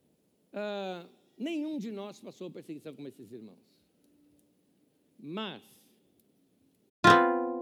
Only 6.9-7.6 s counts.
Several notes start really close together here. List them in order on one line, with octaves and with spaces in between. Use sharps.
F4 C4 B3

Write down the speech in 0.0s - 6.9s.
Uh, nenhum de nós passou perseguição como esses irmãos. Mas,